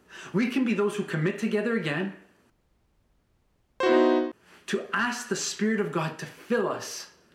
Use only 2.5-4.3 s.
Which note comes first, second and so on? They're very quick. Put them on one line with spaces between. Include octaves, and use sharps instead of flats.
C5 F#4 E4 B3 D#4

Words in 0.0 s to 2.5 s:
We can be those who commit together again